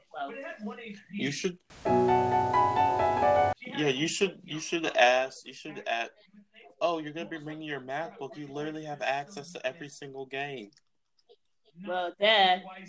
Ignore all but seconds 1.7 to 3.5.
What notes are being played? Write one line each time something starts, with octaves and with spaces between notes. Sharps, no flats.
B2 F#3 E5 G#5
F#5 A5
F#5 A5
G#5 B5
F#5 A5
E5 G#5
G#5
D5 F#5
F#5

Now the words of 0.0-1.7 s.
closed. it had one HP. You should.